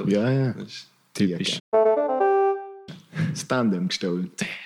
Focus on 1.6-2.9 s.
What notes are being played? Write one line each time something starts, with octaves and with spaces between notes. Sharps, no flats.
A3
A3
D4
C4
G4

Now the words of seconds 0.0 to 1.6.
Ja, ja. Das ist- Typisch.